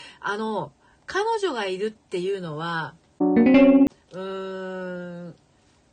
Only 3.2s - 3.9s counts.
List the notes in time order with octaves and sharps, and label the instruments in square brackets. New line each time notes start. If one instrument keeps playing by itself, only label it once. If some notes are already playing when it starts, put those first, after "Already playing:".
Already playing: [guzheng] F#3 D4
[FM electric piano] A#3
C4
C#4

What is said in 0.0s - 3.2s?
あの、彼女がいるっていうのは、